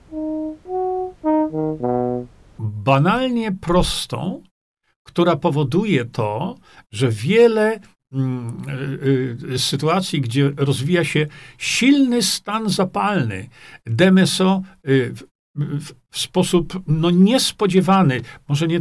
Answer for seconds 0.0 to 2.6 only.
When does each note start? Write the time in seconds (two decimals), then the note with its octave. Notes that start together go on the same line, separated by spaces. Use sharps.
0.11 D#4
0.68 F#4
1.24 D#4
1.52 D#3
1.81 B2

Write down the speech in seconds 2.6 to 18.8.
banalnie prostą, która powoduje to, że wiele Mm, y, y, sytuacji, gdzie rozwija się silny stan zapalny, DMSO y, w, sposób no, niespodziewany, może nie